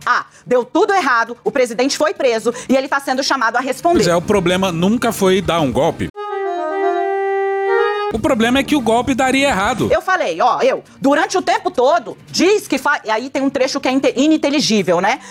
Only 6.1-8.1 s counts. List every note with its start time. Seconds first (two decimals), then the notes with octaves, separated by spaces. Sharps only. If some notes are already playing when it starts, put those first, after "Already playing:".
6.16 G#4
6.30 G4
6.44 F4
6.57 D#4
6.70 G4
6.82 F4
6.94 G4
7.68 A#4
7.77 G#4
7.92 G#4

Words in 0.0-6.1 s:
Ah, deu tudo errado, o presidente foi preso e ele tá sendo chamado a responder. Pois é, o problema nunca foi dar um golpe.